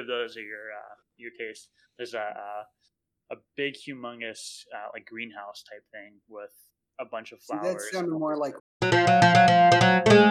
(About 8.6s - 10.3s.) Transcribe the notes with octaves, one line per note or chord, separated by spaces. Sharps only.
F#3
F3
F#3
F3
F#3
F3
F3
F#3
A3
G#3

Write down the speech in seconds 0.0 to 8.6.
of those are your uh, your taste, there's a a, a big, humongous uh, like greenhouse type thing with a bunch of See, that flowers. sounded more like